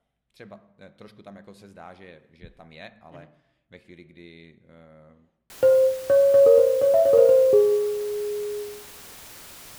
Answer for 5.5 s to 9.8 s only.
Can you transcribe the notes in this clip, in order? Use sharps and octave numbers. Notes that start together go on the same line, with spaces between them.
C5
C#5
C#5
A#4
C5
C#5
E5
C#5
A#4
C5
C5
G#4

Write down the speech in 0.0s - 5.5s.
třeba eh, trošku tam jako se zdá, že, že tam je, ale mm. ve chvíli, kdy uh,